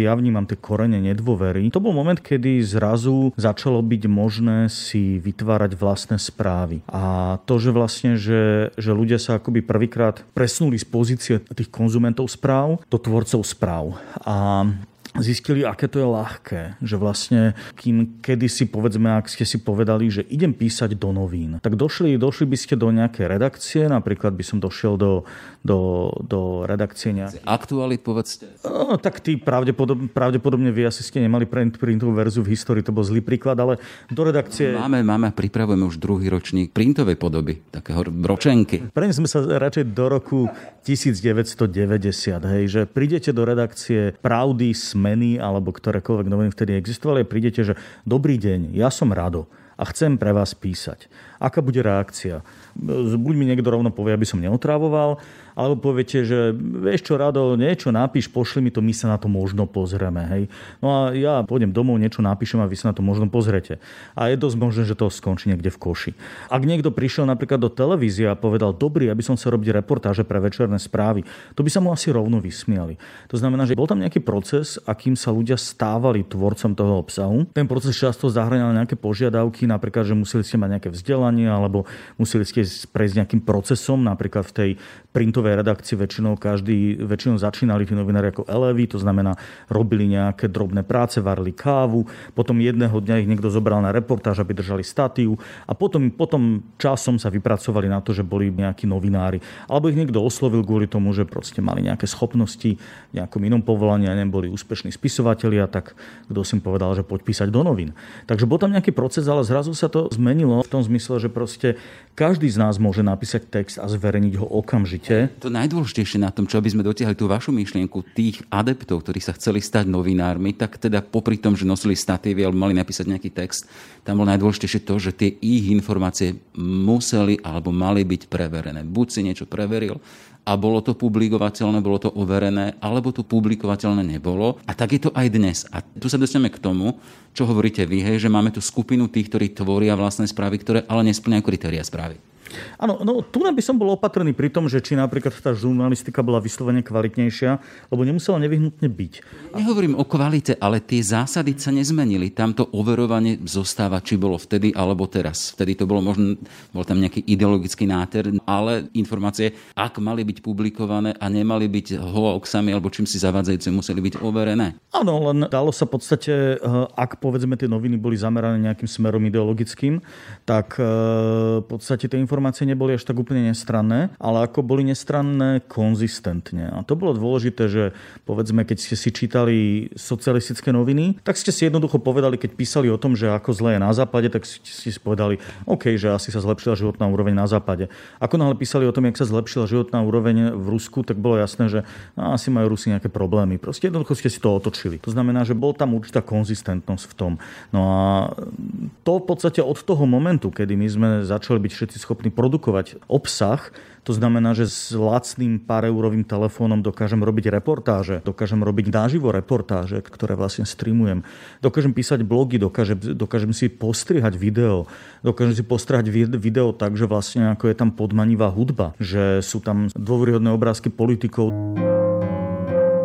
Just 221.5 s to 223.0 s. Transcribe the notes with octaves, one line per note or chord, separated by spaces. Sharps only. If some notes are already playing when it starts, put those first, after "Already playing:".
Already playing: G#2
F3 C4
F#2
F3 C4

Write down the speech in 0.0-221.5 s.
ja vnímam tie korene nedôvery, to bol moment, kedy zrazu začalo byť možné si vytvárať vlastné správy. A to, že vlastne, že, že ľudia sa akoby prvýkrát presnuli z pozície tých konzumentov správ do tvorcov správ. A zistili, aké to je ľahké. Že vlastne, kým kedysi, povedzme, ak ste si povedali, že idem písať do novín, tak došli, došli by ste do nejakej redakcie, napríklad by som došiel do, do, do redakcie nejakej... Aktualit, povedzte. No, tak ty pravdepodobne, pravdepodobne vy asi ste nemali print, printovú verziu v histórii, to bol zlý príklad, ale do redakcie... Máme, máme, pripravujeme už druhý ročník printovej podoby, takého ročenky. Prenesme sa radšej do roku 1990, hej, že prídete do redakcie Pravdy, Smeny alebo ktorékoľvek noviny vtedy existovali prídete, že dobrý deň, ja som Rado a chcem pre vás písať. Aká bude reakcia? Buď mi niekto rovno povie, aby som neotrávoval, alebo poviete, že vieš čo, Rado, niečo napíš, pošli mi to, my sa na to možno pozrieme. Hej. No a ja pôjdem domov, niečo napíšem a vy sa na to možno pozrete. A je dosť možné, že to skončí niekde v koši. Ak niekto prišiel napríklad do televízie a povedal, dobrý, aby som sa robiť reportáže pre večerné správy, to by sa mu asi rovno vysmiali. To znamená, že bol tam nejaký proces, akým sa ľudia stávali tvorcom toho obsahu. Ten proces často zahrňal nejaké požiadavky, napríklad, že museli ste mať nejaké vzdelanie alebo museli ste prejsť nejakým procesom, napríklad v tej printovej redakcii väčšinou každý, väčšinou začínali tí novinári ako eleví, to znamená robili nejaké drobné práce, varili kávu, potom jedného dňa ich niekto zobral na reportáž, aby držali statív a potom, potom časom sa vypracovali na to, že boli nejakí novinári. Alebo ich niekto oslovil kvôli tomu, že proste mali nejaké schopnosti nejakom inom povolaní a neboli úspešní spisovatelia, tak kto si im povedal, že poď písať do novín. Takže bol tam nejaký proces, ale zrazu sa to zmenilo v tom zmysle, že proste každý z nás môže napísať text a zverejniť ho okamžite to najdôležitejšie na tom, čo aby sme dotiahli tú vašu myšlienku tých adeptov, ktorí sa chceli stať novinármi, tak teda popri tom, že nosili statívy alebo mali napísať nejaký text, tam bolo najdôležitejšie to, že tie ich informácie museli alebo mali byť preverené. Buď si niečo preveril a bolo to publikovateľné, bolo to overené, alebo to publikovateľné nebolo. A tak je to aj dnes. A tu sa dostaneme k tomu, čo hovoríte vy, hej, že máme tu skupinu tých, ktorí tvoria vlastné správy, ktoré ale nesplňajú kritéria správy. Áno, no tu by som bol opatrný pri tom, že či napríklad tá žurnalistika bola vyslovene kvalitnejšia, lebo nemusela nevyhnutne byť. Nehovorím o kvalite, ale tie zásady sa nezmenili. Tamto overovanie zostáva, či bolo vtedy alebo teraz. Vtedy to bolo možno, bol tam nejaký ideologický náter, ale informácie, ak mali byť publikované a nemali byť hoaxami alebo čím si zavádzajúce, museli byť overené. Áno, len dalo sa v podstate, eh, ak povedzme tie noviny boli zamerané nejakým smerom ideologickým, tak eh, v podstate tie informácie neboli až tak úplne nestranné, ale ako boli nestranné konzistentne. A to bolo dôležité, že povedzme, keď ste si čítali socialistické noviny, tak ste si jednoducho povedali, keď písali o tom, že ako zle je na západe, tak ste si povedali, OK, že asi sa zlepšila životná úroveň na západe. Ako náhle písali o tom, jak sa zlepšila životná úroveň v Rusku, tak bolo jasné, že no, asi majú Rusi nejaké problémy. Proste jednoducho ste si to otočili. To znamená, že bol tam určitá konzistentnosť v tom. No a to v podstate od toho momentu, kedy my sme začali byť všetci schopní produkovať obsah, to znamená, že s lacným pár eurovým telefónom dokážem robiť reportáže, dokážem robiť naživo reportáže, ktoré vlastne streamujem. Dokážem písať blogy, dokážem, dokážem si postrihať video, dokážem si postrihať video tak, že vlastne ako je tam podmanivá hudba, že sú tam dôveryhodné obrázky politikov,